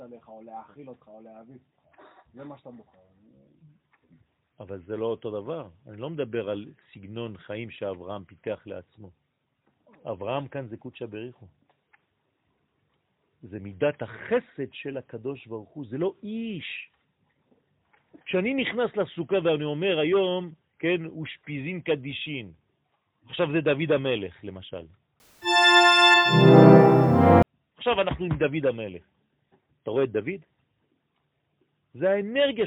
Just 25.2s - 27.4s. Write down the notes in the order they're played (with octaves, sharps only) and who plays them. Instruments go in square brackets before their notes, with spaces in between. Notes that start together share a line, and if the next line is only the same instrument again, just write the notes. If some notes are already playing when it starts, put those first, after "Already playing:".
[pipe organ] F4 A5 A6
C3 D#3 E3 G3
F#2 E3 A#3 C4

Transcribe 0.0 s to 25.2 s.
עליך, או להאכיל אותך, או להביס אותך. זה מה שאתה בוחר. אבל זה לא אותו דבר. אני לא מדבר על סגנון חיים שאברהם פיתח לעצמו. אברהם כאן זה קודשא בריחו. זה מידת החסד של הקדוש ברוך הוא, זה לא איש. כשאני נכנס לסוכה ואני אומר היום, כן, אושפיזין קדישין, עכשיו זה דוד המלך, למשל.